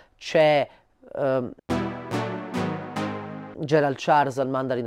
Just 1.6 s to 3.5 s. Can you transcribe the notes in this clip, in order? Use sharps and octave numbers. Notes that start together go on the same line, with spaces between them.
E2 B2 G3 B3 E4
A#2 F#3 A3 D4
G#2 D#3 F#3 B3
G#2 D#3 G#3 C4